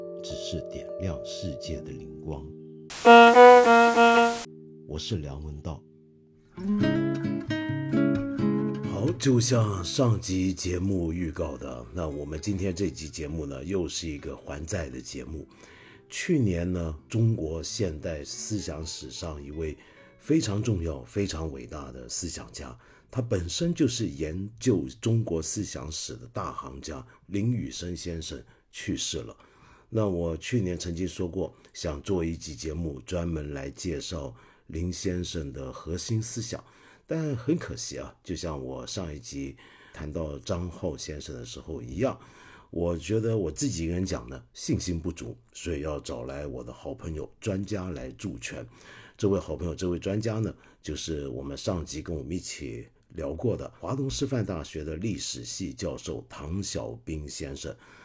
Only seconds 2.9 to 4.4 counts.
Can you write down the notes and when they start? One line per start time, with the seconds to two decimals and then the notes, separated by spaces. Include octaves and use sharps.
3.06 A#3
3.36 B3
3.66 A#3
3.96 A#3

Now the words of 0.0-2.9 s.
只是点亮世界的灵光。